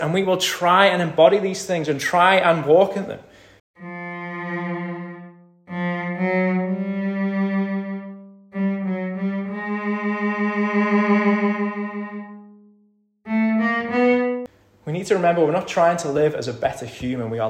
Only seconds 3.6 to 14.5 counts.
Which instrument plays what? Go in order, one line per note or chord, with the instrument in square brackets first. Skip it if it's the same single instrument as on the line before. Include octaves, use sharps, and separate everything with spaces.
[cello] F3
F3
F#3
G3
G3
F#3
G3
G#3
A3
A#3
B3